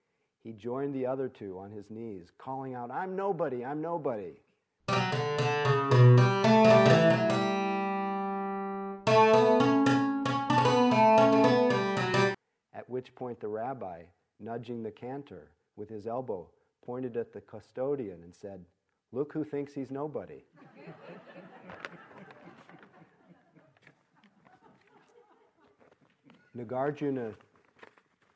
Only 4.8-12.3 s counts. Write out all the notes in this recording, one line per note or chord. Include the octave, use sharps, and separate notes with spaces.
G3
F#3
D3
D3
C#3
B2
G3
A3
F#3
G3
D3
E3
F#3
G3
A3
B3
C#4
C#4
C#4
D4
C#4
B3
A3
C#4
A3
B3
G3
F#3
G3